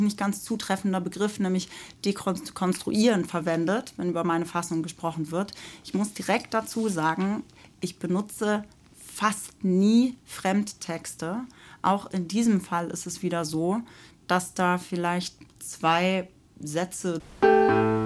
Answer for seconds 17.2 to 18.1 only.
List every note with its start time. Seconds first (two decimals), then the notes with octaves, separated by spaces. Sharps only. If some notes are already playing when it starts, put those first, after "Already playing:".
17.42 A3 G4
17.69 A2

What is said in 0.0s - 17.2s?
nicht ganz zutreffender Begriff, nämlich dekonstruieren verwendet, wenn über meine Fassung gesprochen wird. Ich muss direkt dazu sagen, ich benutze fast nie Fremdtexte. Auch in diesem Fall ist es wieder so, dass da vielleicht zwei Sätze